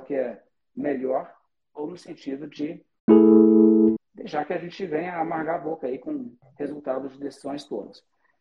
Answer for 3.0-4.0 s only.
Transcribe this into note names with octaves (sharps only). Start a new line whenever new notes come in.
A3 E4 G#4 A4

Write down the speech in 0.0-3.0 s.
o que é melhor ou no sentido de